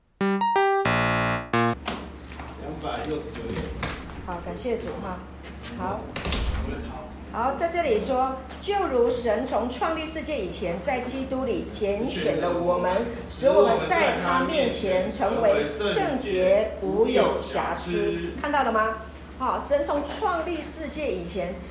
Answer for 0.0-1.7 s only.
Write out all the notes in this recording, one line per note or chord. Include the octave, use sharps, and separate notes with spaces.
G3
A#5
G4
A#1
A#2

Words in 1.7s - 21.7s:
两百六十九页。好，感谢主哈。好，好，在这里说，就如神从创立世界以前，在基督里拣选了我们，使我们在他面前成为圣洁，无有瑕疵。看到了吗？好，神从创立世界以前，